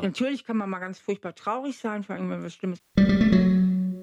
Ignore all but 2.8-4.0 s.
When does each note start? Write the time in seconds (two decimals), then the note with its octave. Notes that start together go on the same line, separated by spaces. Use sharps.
2.97 G3
3.09 G3
3.21 A3
3.32 F#3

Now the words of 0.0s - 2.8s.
Natürlich kann man mal ganz furchtbar traurig sein, vor allem wenn was Schlimmes